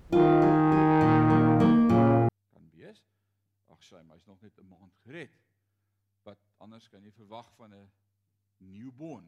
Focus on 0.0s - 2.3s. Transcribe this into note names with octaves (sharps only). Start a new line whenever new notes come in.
D#3 F4
G#4
G#4
A#2
A#3
A#3
A#2 C#3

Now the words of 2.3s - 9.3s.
kan wees. Ag sy, hy's nog net 'n maand gered. Wat anders kan jy verwag van 'n newborn?